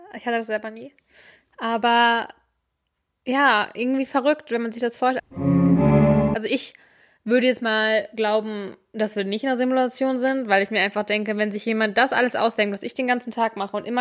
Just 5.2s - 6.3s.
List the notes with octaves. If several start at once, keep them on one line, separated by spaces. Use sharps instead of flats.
F2 C#3 F3
D2 D3 G#3 D4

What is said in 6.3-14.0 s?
Also ich würde jetzt mal glauben, dass wir nicht in einer Simulation sind, weil ich mir einfach denke, wenn sich jemand das alles ausdenkt, was ich den ganzen Tag mache und immer